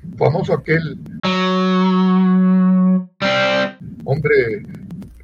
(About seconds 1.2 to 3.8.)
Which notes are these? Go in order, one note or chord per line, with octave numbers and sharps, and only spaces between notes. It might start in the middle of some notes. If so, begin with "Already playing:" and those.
F#3
G3 C4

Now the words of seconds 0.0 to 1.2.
famoso aquel